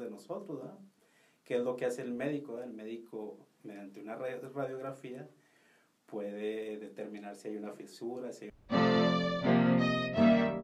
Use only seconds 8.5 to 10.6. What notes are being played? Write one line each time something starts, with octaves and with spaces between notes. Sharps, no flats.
C3 F3 A3 D5
C3 F3 A#3
D#5
F#2 D#3 G3 A#3 E5